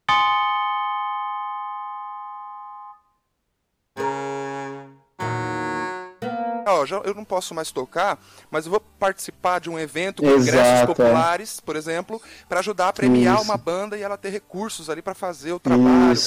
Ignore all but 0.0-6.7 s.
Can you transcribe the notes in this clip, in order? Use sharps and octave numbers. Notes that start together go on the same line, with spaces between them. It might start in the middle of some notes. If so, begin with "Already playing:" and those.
G#5 C6 D#6 A6 C#7 G7
C#3 G#4 A#4
E2 A#2 D#3 F#3
A#3 B3